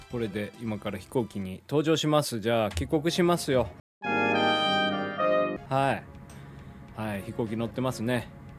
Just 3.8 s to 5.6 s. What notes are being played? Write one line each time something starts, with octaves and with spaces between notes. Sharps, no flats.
G#1 G#2 G3 A#3 D4 F5 G#5
D#5 G5
G#1 G2 D#3 G3
D5 F5
G1 G2 F3 C5 D#5